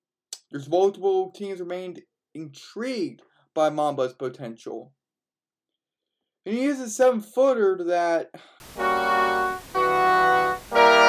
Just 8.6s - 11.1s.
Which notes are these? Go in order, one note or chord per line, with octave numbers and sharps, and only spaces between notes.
G3 A#3 C#4 F#4
G2 E3 B3 F#4
G3 A#3 E4 A#4 D5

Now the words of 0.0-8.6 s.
there's multiple teams remained intrigued by Bamba's potential. And he is a seven footer that